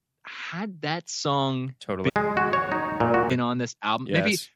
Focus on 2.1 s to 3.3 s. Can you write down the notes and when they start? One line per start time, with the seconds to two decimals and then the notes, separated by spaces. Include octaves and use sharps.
2.16 G#3
2.37 F#4
2.53 C#5
2.72 D#4
3.00 A#2
3.14 F#4